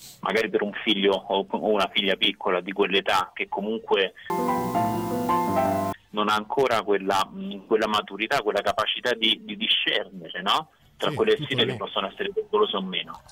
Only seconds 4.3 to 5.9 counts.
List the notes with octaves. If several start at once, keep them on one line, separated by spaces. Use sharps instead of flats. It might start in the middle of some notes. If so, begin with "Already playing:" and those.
Already playing: F3 G3 A5 C6
B3
G5 B5
B1
A2 F5 A5
F3
B3
F3 A5 C6
G2
E5 G5
G2